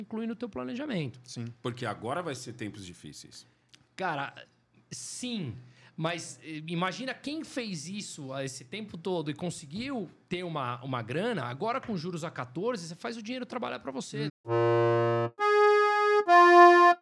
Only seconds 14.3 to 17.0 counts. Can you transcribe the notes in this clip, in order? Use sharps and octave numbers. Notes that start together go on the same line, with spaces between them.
A#2
G#4
F4